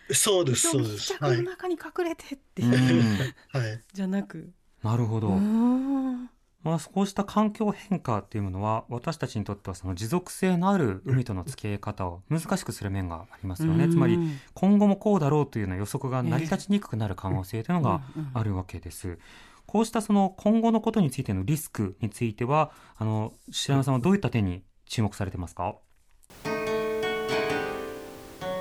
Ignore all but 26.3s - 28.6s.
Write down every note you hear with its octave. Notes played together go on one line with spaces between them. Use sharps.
A3 D#4
A3
F#4
G#3 D#4 E4 A4 E5 F#5
C4 D4 G4
F#3